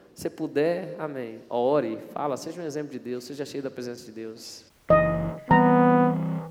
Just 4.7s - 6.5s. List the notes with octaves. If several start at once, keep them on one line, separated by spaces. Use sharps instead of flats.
F#1 C#2 E3 D#5
E3 G3 B3 C4 A#5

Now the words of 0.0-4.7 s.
Se puder, amém. Ore, fala, seja um exemplo de Deus, seja cheio da presença de Deus.